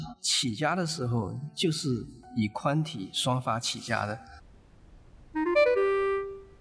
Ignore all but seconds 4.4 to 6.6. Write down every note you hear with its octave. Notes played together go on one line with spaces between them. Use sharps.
D#4
F4
D5
B4
G4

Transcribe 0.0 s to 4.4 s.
起家的时候就是以宽体双发起家的，